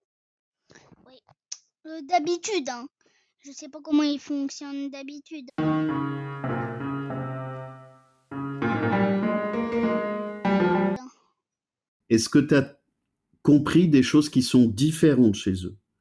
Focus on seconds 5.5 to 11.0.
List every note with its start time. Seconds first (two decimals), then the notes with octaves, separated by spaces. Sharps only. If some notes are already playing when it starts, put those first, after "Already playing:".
5.58 D#3
5.89 C#3
6.44 C3
6.49 A#2
6.80 C#3
7.10 C3
8.31 C#3
8.62 A#2
8.72 G#2
8.83 A#2
8.92 G3
9.23 G#3
9.53 A#3
9.72 A#3
9.83 G#3
10.45 G3
10.60 F3
10.75 G3